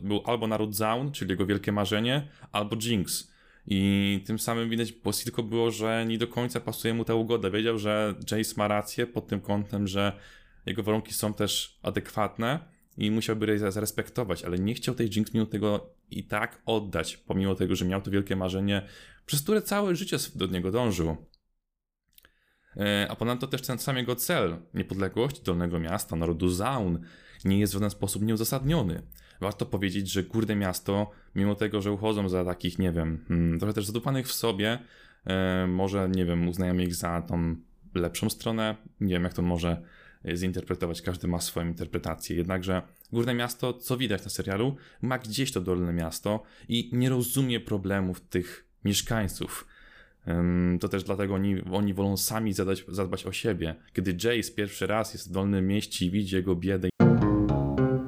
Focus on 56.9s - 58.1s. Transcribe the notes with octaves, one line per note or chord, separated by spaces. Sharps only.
A#2 D3 F3 A#3
A#1 G#2
C#2
C3